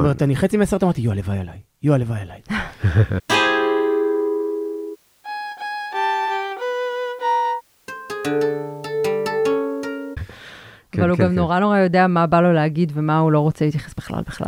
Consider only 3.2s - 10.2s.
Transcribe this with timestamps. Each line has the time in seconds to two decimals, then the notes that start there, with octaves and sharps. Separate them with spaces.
3.30 E4 G4 G#4 C5 G#5 A5
5.26 G#5
5.58 G#5
5.93 G4 A5
6.29 G4
6.58 B4
7.20 B4 A#5
7.88 C5
8.10 G#4
8.25 D3
8.41 A4
8.84 A4
9.04 G3
9.26 A4
9.45 C#4
9.83 A#4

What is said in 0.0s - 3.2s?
אומרת, אני חצי מהסרט אמרתי, יו, הלוואי עליי, יו, הלוואי עליי.